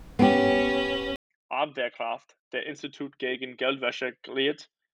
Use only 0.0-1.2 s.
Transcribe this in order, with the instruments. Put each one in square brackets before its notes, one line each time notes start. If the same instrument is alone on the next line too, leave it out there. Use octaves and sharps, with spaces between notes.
[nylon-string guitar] B3 G4 [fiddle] C#4